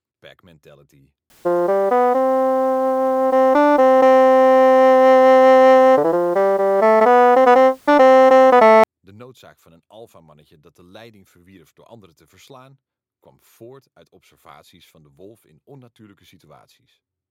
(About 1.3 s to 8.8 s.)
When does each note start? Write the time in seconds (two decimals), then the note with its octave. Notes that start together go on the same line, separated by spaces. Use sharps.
1.45 F3
1.68 G3
1.91 B3
2.14 C4
3.32 C4
3.55 D4
3.78 C4
4.02 C4
5.97 D3
6.04 E3
6.13 F3
6.35 G3
6.59 G3
6.82 A3
7.01 A3
7.06 B3
7.36 C4
7.46 B3
7.55 C4
7.87 D4
7.99 C4
8.31 C4
8.52 B3
8.61 A3